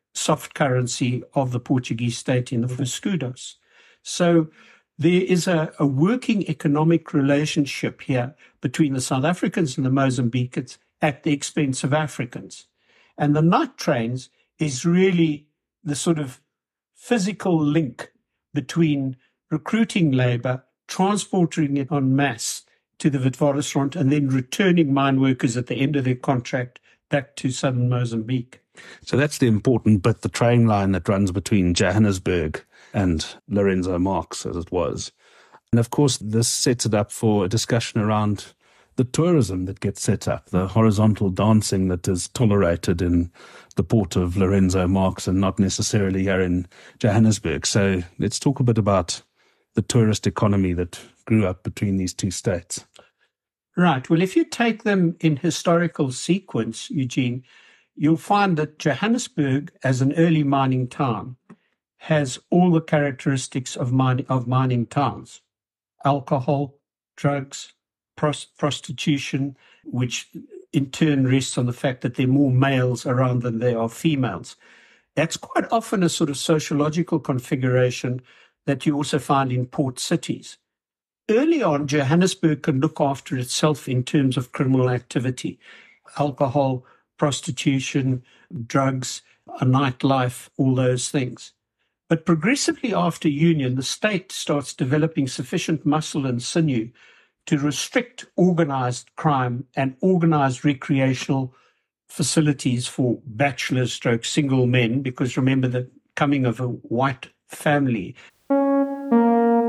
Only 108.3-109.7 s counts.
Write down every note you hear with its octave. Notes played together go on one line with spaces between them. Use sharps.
C#4
A#3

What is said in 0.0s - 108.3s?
soft currency of the Portuguese state in the escudos. So there is a, a working economic relationship here between the South Africans and the Mozambicans at the expense of Africans. And the night trains is really the sort of physical link between recruiting labor, transporting it en masse to the Witwatersrand, and then returning mine workers at the end of their contract back to southern Mozambique. So that's the important bit, the train line that runs between Johannesburg and Lourenço Marques, as it was. And of course, this sets it up for a discussion around the tourism that gets set up, the horizontal dancing that is tolerated in the port of Lourenço Marques and not necessarily here in Johannesburg. So let's talk a bit about the tourist economy that grew up between these two states. Right. Well, if you take them in historical sequence, Eugene, you'll find that Johannesburg, as an early mining town, has all the characteristics of, mining, of mining towns alcohol, drugs, pros- prostitution, which in turn rests on the fact that there are more males around than there are females. That's quite often a sort of sociological configuration that you also find in port cities. Early on, Johannesburg can look after itself in terms of criminal activity, alcohol, prostitution, drugs, a nightlife, all those things. But progressively after union, the state starts developing sufficient muscle and sinew to restrict organized crime and organized recreational facilities for bachelors stroke single men, because remember the coming of a white family